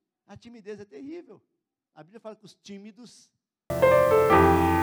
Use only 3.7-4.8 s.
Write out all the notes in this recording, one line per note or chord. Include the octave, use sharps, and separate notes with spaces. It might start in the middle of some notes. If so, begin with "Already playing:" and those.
Already playing: E2 C3 F3 D5 E5
C5
D5
A4
F2 E3 G4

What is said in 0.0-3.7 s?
A timidez é terrível. A Bíblia fala que os tímidos